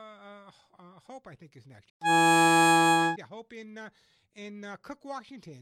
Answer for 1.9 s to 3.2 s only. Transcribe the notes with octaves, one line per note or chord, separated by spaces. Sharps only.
E3 G#5